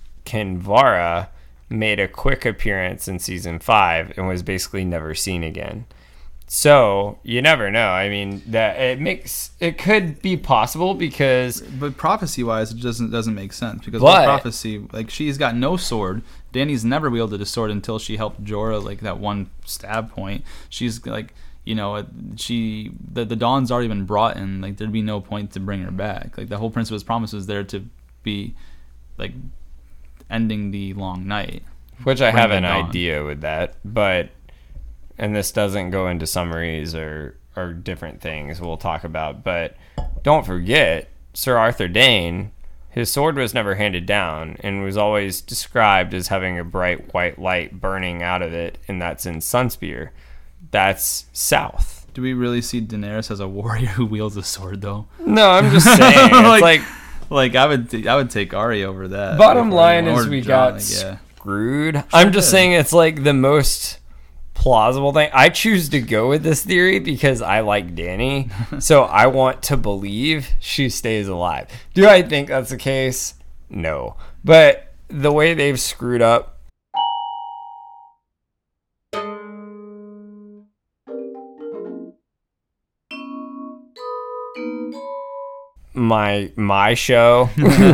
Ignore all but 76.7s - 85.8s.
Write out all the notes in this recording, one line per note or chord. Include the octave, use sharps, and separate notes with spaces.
G5 G#5 A#5 F#7
G#3 A4 D#5
C4 C#4 G4 A#4 B4 D5
G4
G5
D4 A#4
F#3 A3 F4 G#4 D#5
A#3 C4 C#4 E4 D#5
B3 C#4 E4 D#5 C#6
A4 B4 B5 C6 D#6
A#3 B3 D#4 B4
C#5 A5 B5 C6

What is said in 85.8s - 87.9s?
my my show,